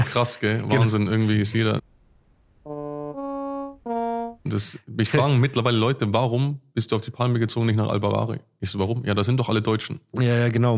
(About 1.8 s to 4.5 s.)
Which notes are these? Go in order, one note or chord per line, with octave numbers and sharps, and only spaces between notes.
D3
C#4
A#3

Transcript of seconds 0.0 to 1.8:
krass, gell? Genau. Wahnsinn, irgendwie ist jeder.